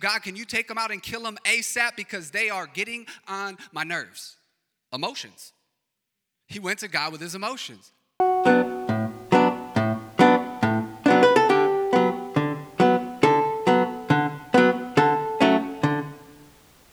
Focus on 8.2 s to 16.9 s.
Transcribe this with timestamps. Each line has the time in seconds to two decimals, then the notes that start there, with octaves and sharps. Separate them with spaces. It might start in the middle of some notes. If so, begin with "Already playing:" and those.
Already playing: F#4
8.45 F#3 B3 D4
8.89 A2
9.32 F#3 B3 D4
9.76 A2
10.19 F#3 B3 D4
10.63 A2
11.06 F#3 B3 D4
11.23 B4
11.36 A4
11.49 D3 G4
11.93 F#3 B3
12.36 D3
12.80 F#3 B3
13.23 D3 A4
13.67 F#3 B3
14.10 D3
14.54 F#3 B3
14.97 D3 A4
15.41 F#3 A3 C#4
15.83 D3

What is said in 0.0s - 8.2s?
God, can you take them out and kill them ASAP because they are getting on my nerves? Emotions. He went to God with his emotions.